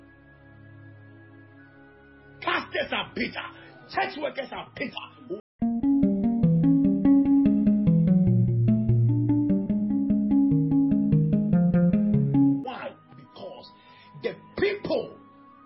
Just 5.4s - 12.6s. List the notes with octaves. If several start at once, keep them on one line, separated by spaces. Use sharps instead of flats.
A#3
C#4
G3
A#3
E3
C#4
G3
C#4
C#4
G#3
G#3
E3
F#3
A#2
A#2
A3
A#2
D4
D4
G3
G#3
C#4
G#3
C#4
D#3
C#4
G#3
D#3
G#3
F3
F3
G#3
C#3
C#4